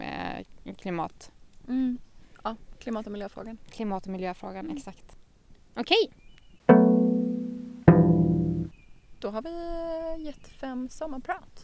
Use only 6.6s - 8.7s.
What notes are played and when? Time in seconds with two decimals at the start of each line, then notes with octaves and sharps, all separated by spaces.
6.69 F#3 A3 B3
7.88 D#1 G2 E3 F3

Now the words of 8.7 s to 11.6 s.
Då har vi gett fem sommarprat.